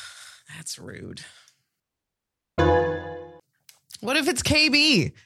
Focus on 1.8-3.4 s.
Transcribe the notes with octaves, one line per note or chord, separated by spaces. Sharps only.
F2 D#3 F4 B4 G#5 A6